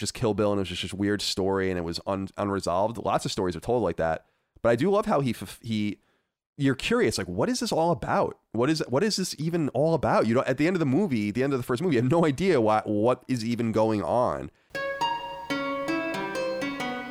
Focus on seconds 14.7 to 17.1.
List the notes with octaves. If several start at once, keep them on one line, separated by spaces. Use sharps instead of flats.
C#5
A#5
C#4
E4
G3
C5
C#4
B3